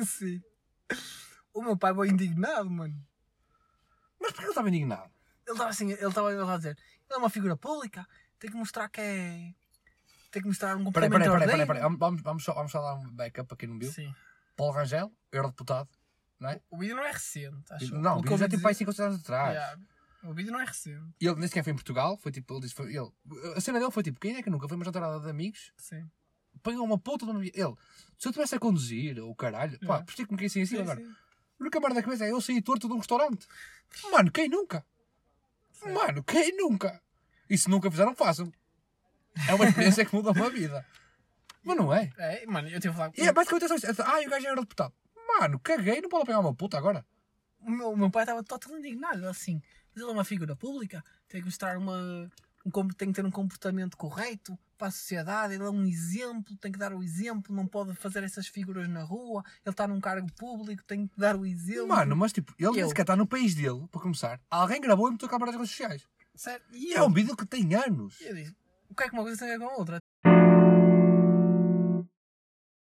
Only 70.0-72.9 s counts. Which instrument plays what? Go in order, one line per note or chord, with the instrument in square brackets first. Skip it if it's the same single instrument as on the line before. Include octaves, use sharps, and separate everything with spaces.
[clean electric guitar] F3 F#3 A3 D4 F#4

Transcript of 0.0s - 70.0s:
Sim. O meu pai foi indignado, mano. Mas porquê ele estava indignado? Ele estava assim, ele estava a dizer, ele é uma figura pública, tem que mostrar que é. Tem que mostrar um Peraí, comportamento peraí, peraí, peraí, ordeiro. peraí. Vamos, vamos, só, vamos só dar um backup para quem não viu. Sim. Paulo Rangel, eurodeputado, não é? O vídeo não é recente, acho. não, o que vídeo já ouvi tem para aí dizer- 5 anos atrás. Yeah. O vídeo não é recente. E ele nem sequer foi em Portugal, foi tipo, ele disse, foi ele. A cena dele foi tipo, quem é que nunca foi uma jantarada de amigos? Sim. Pagou uma puta de uma... Ele, se eu estivesse a conduzir, ou caralho, pá, Yeah. por isso que me quis assim assim Sim, agora. sim. A única merda da cabeça é eu sair torto de um restaurante. Mano, quem nunca? Mano, quem nunca? E se nunca fizeram, façam. É uma experiência que muda uma vida. Mas não é? É, mano, eu tive falar com E é basicamente só isso. Ah, e o gajo é eurodeputado. Mano, caguei, não pode apanhar uma puta agora. o meu, o meu pai estava totalmente indignado, assim. Mas ele é uma figura pública, tem que mostrar uma. Um, tem que ter um comportamento correto para a sociedade, ele é um exemplo, tem que dar o exemplo, não pode fazer essas figuras na rua, ele está num cargo público, tem que dar o exemplo. Mano, mas tipo, ele nem sequer está no país dele, para começar. Alguém gravou e meteu câmara nas redes sociais. Sério? E É um vídeo que tem anos. eu disse, o que é que uma coisa tem a ver com a outra?